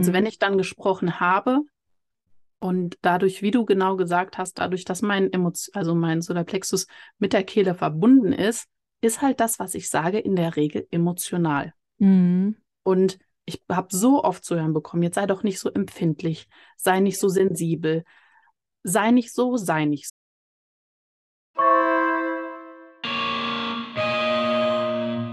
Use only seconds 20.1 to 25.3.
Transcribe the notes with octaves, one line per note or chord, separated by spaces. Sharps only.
E4 C5 E5 C#6 A6
A#3 C#5
A#2 D#5 G#5